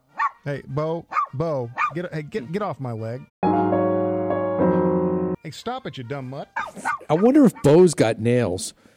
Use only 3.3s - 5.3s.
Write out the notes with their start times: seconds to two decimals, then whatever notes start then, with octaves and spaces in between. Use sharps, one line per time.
3.43 F#3 G#5
3.47 G#2
3.53 F5
3.72 C#5
4.30 C#5
4.58 F2 D#3 F#3 C5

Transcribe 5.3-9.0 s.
Hey, stop it, you dumb mutt. I wonder if Bo's got nails.